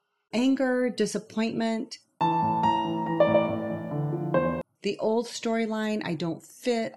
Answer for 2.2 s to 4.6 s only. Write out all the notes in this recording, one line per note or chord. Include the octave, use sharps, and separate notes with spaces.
E3 A5
A2
A2 A#5
E3
E3 A#5
D5
A2
D5
A2
E3
D3
F3
E2 C5